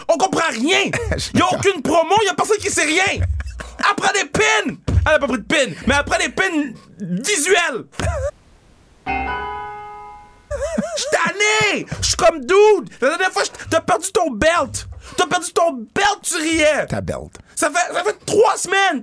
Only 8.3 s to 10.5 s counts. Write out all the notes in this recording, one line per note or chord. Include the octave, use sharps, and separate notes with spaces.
C2 F#5 G5 C7 D#7 E7
G#4 B5 F#6